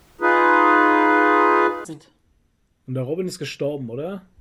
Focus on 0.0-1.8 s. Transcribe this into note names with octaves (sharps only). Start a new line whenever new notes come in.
D#4 F4 G#4 B4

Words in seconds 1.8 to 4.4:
zerrissen. Und der Robin ist gestorben, oder?